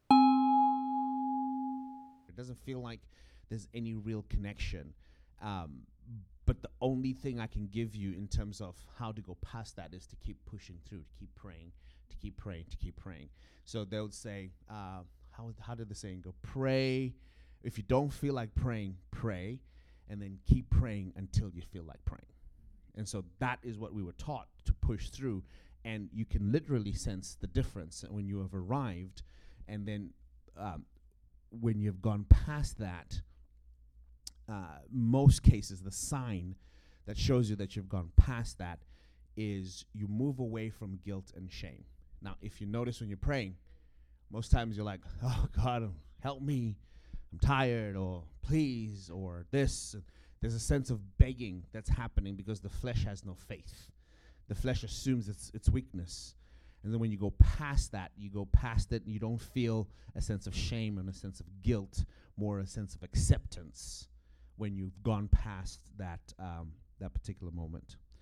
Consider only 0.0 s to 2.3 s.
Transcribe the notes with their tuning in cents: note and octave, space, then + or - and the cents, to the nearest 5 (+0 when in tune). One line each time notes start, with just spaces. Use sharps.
C4 +0 G#5 +0